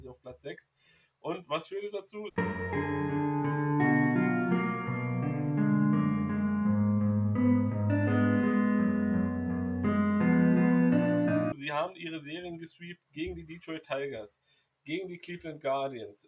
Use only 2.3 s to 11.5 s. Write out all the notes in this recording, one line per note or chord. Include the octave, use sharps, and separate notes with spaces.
F#2 A#4
D3 G#4
D3
D3
B2 F#4
F#3 F4
F#3 A#3
B2
D3
G#3
F#2 A#3
G#3
G#2
G#2
G#2 B3
G#2
D4
G#3 B3
G#3
F#2
F#2
F#2
G#3
F3 B3
F3 B3
A#2 D4
A#2 D#4